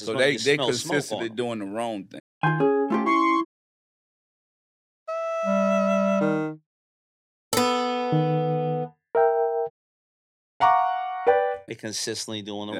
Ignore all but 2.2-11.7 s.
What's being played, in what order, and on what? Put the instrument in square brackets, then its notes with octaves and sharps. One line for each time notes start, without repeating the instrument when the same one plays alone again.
[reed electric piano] D#3 C6 G6 [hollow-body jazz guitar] F4 G#5
[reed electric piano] C#4 G#5 [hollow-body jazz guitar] G#4
[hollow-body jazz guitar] A3 F4 G4
[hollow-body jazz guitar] E4 [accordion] C6 C#6
[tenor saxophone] E5
[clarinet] G3
[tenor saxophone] D#3
[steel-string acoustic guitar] B3 A4
[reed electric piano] D#3
A#4 E5 G5
[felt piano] F5 F#5 A#5 C#6 D6
B4 D5 G5